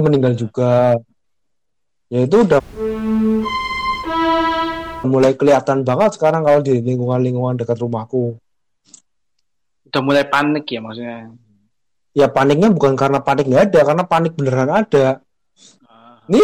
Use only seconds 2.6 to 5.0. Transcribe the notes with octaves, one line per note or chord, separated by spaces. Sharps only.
A3
C6
E4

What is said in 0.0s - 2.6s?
meninggal juga. Ya itu udah